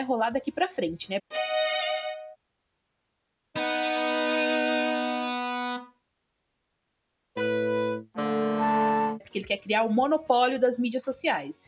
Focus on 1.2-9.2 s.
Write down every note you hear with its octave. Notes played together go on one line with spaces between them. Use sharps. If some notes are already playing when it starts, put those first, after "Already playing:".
D#5 F#5
B3 D#4 F#5
A2 B4
A#2 D3 F3 A3
A5